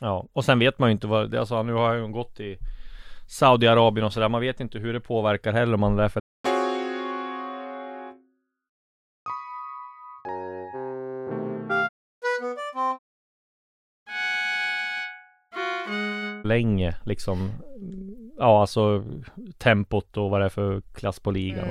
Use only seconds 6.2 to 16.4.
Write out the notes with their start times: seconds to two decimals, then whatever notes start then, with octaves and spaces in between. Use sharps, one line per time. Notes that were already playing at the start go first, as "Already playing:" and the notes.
6.44 C4 F4 F#4 G#4 C#5
9.26 B5 C#6 D#6
10.25 F#2 G#5 A#5
10.74 C3
11.27 B2 D#3 A3
11.70 G4 F5
12.23 B4
12.41 B3
12.57 D5
12.75 C4
14.09 F#5 G#5
15.53 F4 F#4
15.88 G#3 F#5